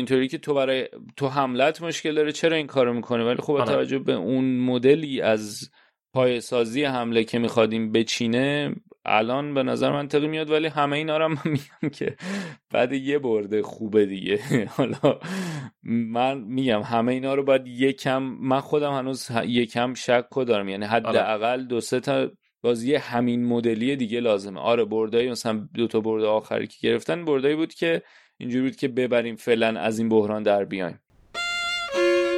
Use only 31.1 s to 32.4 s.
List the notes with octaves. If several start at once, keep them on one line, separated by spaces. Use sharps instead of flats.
F5
F4 C#5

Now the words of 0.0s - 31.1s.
اینطوری که تو برای تو حمله‌ت مشکل داره چرا این کارو می‌کنه ولی خب با توجه به اون مدلی از پای سازی حمله که میخواد بچینه الان به نظر منطقی میاد ولی همه اینا رو من میگم که بعد یه برده خوبه دیگه. حالا من میگم همه اینا رو باید یکم من خودم هنوز یکم شک دارم. یعنی حداقل دو سه تا بازی همین مدلی دیگه لازمه. آره بردایی مثلا دو تا برده آخری که گرفتن بردایی بود که اینجوری بود که ببریم فعلا از این بحران در بیایم.